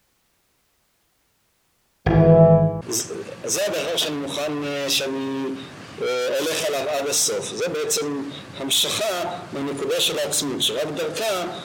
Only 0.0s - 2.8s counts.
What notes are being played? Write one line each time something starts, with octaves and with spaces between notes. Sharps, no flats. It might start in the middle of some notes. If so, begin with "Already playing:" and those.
G#1 E3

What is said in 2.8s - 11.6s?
זה הדבר שאני מוכן, שאני הולך עליו עד הסוף. זה בעצם המשכה מהנקודה של העצמות, שרק דרכה